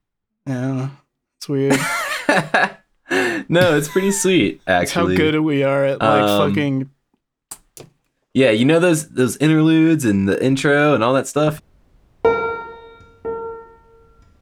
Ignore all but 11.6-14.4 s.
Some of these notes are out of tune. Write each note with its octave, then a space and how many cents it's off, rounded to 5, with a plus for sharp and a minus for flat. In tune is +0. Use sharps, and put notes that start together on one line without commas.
A#4 -25
A#4 -40